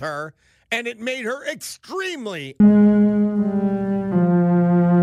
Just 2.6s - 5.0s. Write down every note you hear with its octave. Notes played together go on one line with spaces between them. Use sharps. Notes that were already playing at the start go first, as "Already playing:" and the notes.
Already playing: G#3
G3
F3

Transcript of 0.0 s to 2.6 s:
her and it made her extremely